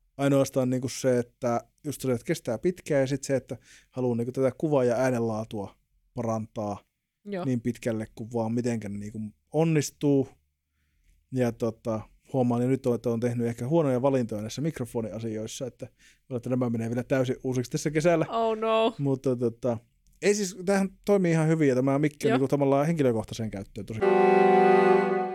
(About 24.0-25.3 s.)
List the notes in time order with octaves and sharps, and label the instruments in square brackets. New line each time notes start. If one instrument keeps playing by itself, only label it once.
[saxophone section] F3 G3 B3 F#4